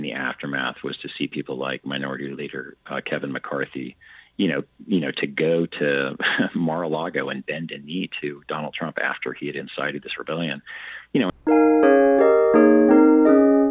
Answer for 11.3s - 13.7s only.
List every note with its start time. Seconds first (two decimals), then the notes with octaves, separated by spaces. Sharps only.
11.47 D#4 A#4 F5 G#5
11.83 C#4 G#4 C#5 F5
12.18 G4 A#4 D#5
12.54 A#3 D#4 G#4 C#5
12.89 C4 D#4 A#4
13.25 C#4 G#4 D#5